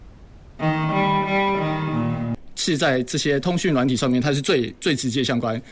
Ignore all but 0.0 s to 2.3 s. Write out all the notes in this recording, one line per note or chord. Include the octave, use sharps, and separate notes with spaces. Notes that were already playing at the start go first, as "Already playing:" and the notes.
D#3
G3
G3
D#3
A#2